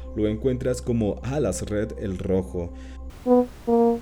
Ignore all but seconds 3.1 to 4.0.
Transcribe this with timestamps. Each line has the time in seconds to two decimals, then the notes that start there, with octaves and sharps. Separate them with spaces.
3.27 B3
3.68 A#3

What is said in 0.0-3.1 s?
Lo encuentras como Alas Red el Rojo.